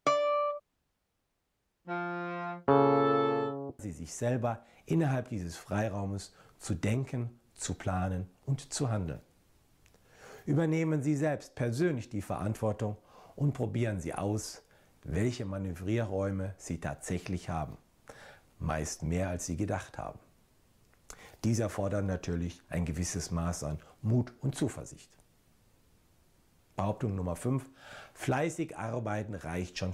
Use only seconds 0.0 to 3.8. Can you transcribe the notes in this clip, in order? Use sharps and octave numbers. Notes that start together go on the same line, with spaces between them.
D5
F3
A#2 C#3 A4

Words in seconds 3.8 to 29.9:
Sie sich selber innerhalb dieses Freiraumes zu denken, zu planen und zu handeln. Übernehmen Sie selbst persönlich die Verantwortung und probieren Sie aus, welche Manövrierräume Sie tatsächlich haben. Meist mehr, als Sie gedacht haben. Dies erfordert natürlich ein gewisses Maß an Mut und Zuversicht. Behauptung Nummer 5. Fleißig arbeiten reicht schon